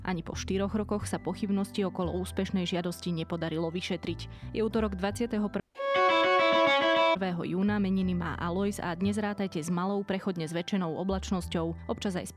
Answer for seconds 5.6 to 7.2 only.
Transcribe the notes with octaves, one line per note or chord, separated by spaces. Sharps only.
C#5
F#4
E4
F#4
E4
E4
C#4
E4
E4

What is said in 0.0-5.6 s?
Ani po štyroch rokoch sa pochybnosti okolo úspešnej žiadosti nepodarilo vyšetriť. Je útorok 21.